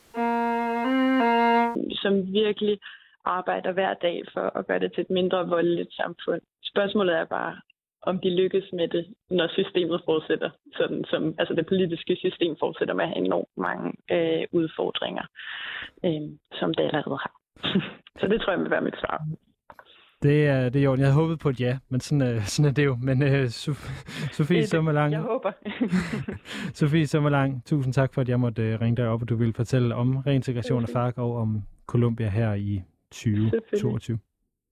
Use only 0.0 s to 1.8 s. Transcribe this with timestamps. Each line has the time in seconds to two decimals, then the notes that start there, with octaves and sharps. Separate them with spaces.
0.15 A#3
0.85 C4
1.20 A#3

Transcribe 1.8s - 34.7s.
som virkelig arbejder hver dag for at gøre det til et mindre voldeligt samfund. Spørgsmålet er bare, om de lykkes med det, når systemet fortsætter, sådan som altså det politiske system fortsætter med at have enormt mange øh, udfordringer, øh, som det allerede har. så det tror jeg vil være mit svar. Det er, det er jo, jeg havde håbet på et ja, men sådan, uh, sådan er det jo. Men uh, Sofie Sommerlang... Jeg håber. Sofie Sommerlang, tusind tak for, at jeg måtte uh, ringe dig op, og du ville fortælle om reintegration af FARC og om Colombia her i 2022.